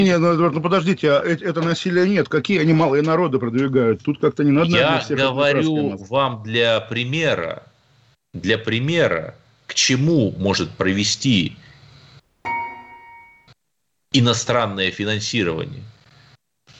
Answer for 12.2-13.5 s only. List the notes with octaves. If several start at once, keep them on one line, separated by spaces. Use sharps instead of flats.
A#5 C#7